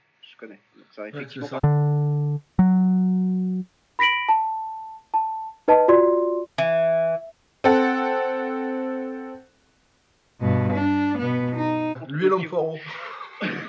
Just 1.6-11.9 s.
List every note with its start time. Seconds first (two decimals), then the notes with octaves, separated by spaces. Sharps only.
1.64 D3
2.59 F#3
3.99 B5 A#6 B6 D7 F#7
4.29 A5
5.14 A5
5.68 D#4 B4 D#5 A5
5.88 F4 F#4 D5 C6
6.58 E3
7.64 C4 A4 F#5
10.41 G2 B2
10.73 D4
11.18 B2 B3
11.56 D#4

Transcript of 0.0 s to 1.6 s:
je connais. Donc, ça, effectivement.